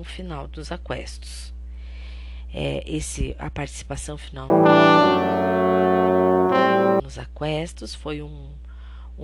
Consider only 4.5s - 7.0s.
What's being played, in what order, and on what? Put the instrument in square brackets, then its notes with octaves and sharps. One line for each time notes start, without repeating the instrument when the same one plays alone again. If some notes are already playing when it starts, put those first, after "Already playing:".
Already playing: [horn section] A2 E3 G3
D4
F#2 F#3 A3
A2 C4
G3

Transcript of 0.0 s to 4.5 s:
final dos aquestos. É, esse, a participação final